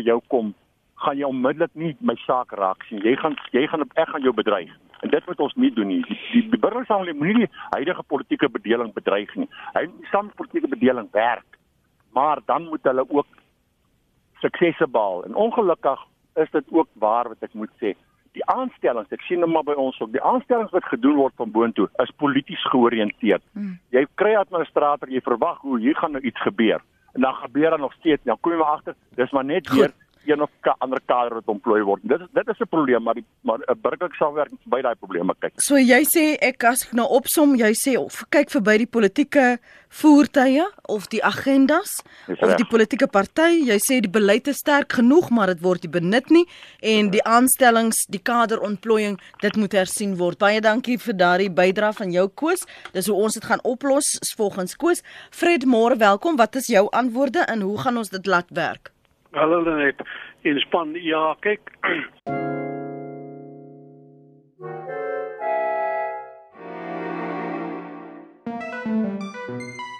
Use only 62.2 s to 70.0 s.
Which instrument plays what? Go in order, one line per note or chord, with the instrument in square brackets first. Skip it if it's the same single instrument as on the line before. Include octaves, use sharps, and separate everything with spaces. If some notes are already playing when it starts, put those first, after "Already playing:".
[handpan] D3 C4 E4 G#4 C#5 F5
[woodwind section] A#2 D#3 F#4
C#4 F#4 G#4 A4 C5
C2 E5 F5 G#5
[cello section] F3 A#3 D4 E4 F#4 G4
[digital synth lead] A#3
E5
B4
A3
G3
D6
B4
B2
C7
B5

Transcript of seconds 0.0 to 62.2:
jou kom, gaan jy onmiddellik nie my saak raak sien. Jy gaan jy gaan ek gaan jou bedreig. En dit moet ons nie doen nie. Die, die, die burgersamelewing moenie die huidige politieke bedeling bedreig nie. Hy staan politieke bedeling werk. maar dan moet hulle ook suksese behaal. En ongelukkig is dit ook waar wat ek moet sê. Die aanstellings, ek sien hom maar by ons ook, die aanstellings wat gedoen word van boontoe is polities georiënteerd. Hmm. Jy kry administrator, jy verwag hoe hier gaan nou iets gebeur. En dan gebeur daar nog steeds, dan kom jy maar agter, dis maar net weer een of ka ander kader wat ontplooi word. Dit dit is 'n probleem, maar die maar 'n burgerlike samewerking by daai probleme kyk. So jy sê ek as ek nou opsom, jy sê of kyk verby die politieke voertuie of die agendas of die politieke party, jy sê die beleid is sterk genoeg, maar dit word nie benut nie en die aanstellings, die kaderontplooiing, dit moet hersien word. Baie dankie vir daardie bydrae van jou Koos. Dis hoe ons dit gaan oplos volgens Koos. Fred, môre welkom. Wat is jou antwoorde en hoe gaan ons dit laat werk? Hallo net in span ja kyk